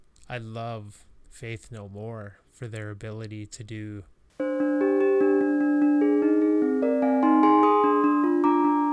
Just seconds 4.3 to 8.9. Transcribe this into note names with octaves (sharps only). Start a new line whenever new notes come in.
D4 C5
D4
G4
G4
D4
D4
D4
D4
G#4
D#4
G#4
C4
C4 A#4 D5
C4 F5 G#5
D#4 G#5 C6
G#4 G#5 C6
G#4 C6 D#6
D4
D4
F4
D4 A#5 D6
D4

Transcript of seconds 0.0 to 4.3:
I love Faith No More for their ability to do